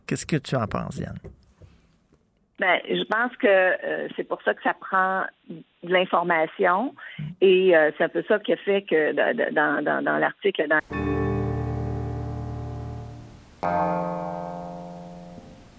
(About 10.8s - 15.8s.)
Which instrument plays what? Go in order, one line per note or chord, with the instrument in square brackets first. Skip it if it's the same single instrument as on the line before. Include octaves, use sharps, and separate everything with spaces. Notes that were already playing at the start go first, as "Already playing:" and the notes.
[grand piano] D#1 D3 G3 C#6 A6 D#7
[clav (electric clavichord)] F2 D#3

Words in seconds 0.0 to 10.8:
Qu'est-ce que tu en penses, Yann? Ben, je pense que euh, c'est pour ça que ça prend de l'information et euh, c'est un peu ça qui a fait que dans, dans, dans l'article, dans